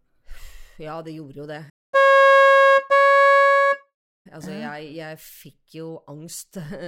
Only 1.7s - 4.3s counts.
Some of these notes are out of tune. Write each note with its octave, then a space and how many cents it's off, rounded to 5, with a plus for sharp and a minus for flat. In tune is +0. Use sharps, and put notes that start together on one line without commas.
C#5 -25
C#5 +5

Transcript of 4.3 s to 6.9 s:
Altså, jeg, jeg fikk jo angst.